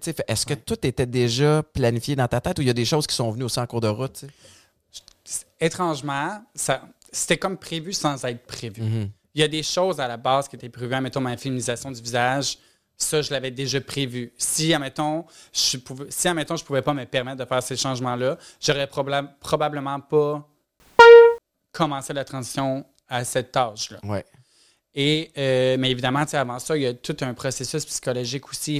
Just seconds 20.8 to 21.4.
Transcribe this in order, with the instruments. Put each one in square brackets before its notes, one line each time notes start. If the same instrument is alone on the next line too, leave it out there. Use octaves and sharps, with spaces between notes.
[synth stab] A#4